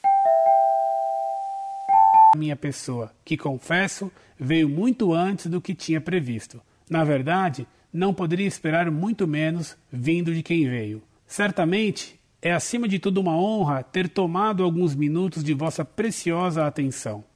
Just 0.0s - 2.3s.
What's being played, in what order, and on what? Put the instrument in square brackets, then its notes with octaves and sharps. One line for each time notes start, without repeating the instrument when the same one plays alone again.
[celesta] G5
E5
G5
G5
A5
A5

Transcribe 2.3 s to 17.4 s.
à minha pessoa, que confesso veio muito antes do que tinha previsto. Na verdade, não poderia esperar muito menos vindo de quem veio. Certamente é acima de tudo uma honra ter tomado alguns minutos de vossa preciosa atenção.